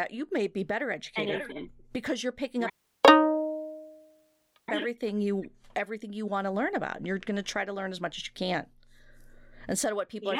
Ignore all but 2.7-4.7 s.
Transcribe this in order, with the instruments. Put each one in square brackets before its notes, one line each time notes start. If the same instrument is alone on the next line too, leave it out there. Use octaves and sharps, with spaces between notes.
[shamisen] D#4 C#5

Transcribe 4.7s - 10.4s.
up everything you everything you want to learn about, and you're going to try to learn as much as you can. Instead of what people Yeah.